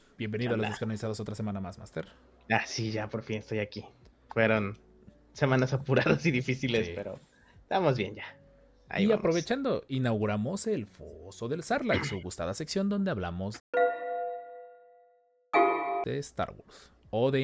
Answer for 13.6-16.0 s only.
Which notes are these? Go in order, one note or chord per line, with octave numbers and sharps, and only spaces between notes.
B4 F5
F4 G4 A4 F5 G#5 D#6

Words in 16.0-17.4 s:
de Star Wars. O de